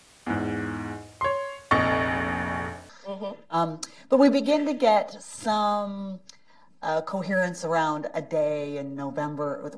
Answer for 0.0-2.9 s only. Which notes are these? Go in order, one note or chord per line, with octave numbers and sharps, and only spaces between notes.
E2 G#2
C#5 C6
F1 A#1 F2 D#5 C#6 A6